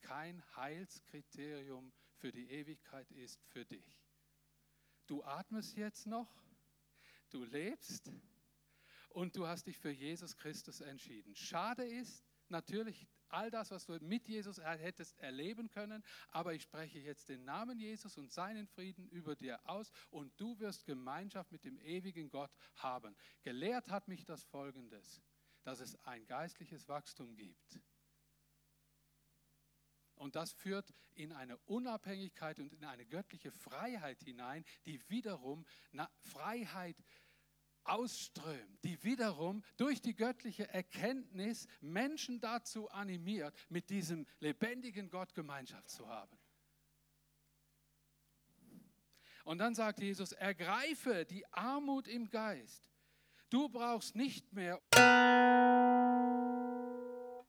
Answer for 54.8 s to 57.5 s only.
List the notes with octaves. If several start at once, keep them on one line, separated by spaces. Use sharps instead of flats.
B3 A#4